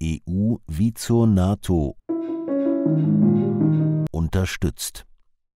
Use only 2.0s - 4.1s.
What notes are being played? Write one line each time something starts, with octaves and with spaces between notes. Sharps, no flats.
E4
E4
C#4
E4
D#3
G#2
A#2
G3
D#3
D#4